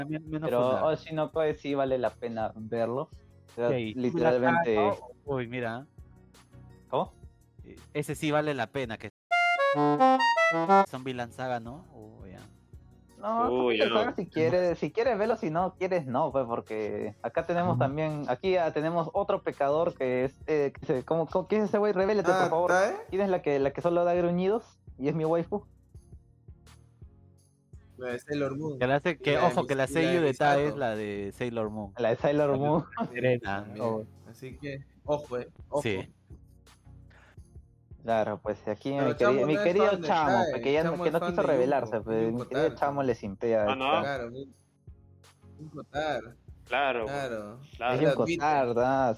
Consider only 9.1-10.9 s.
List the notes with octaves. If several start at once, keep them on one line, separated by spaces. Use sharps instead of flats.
F5
C#5
D3
C4
A#5
E5
E3
G3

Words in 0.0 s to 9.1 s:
menos pero. Oshinoko sí vale la pena verlo. O sea, Ok, literalmente, Zombieland Uy, mira. Ese sí vale la pena, que